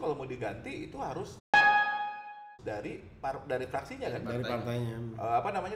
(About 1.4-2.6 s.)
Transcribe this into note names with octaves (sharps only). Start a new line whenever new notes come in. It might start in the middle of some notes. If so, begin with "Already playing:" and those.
G#5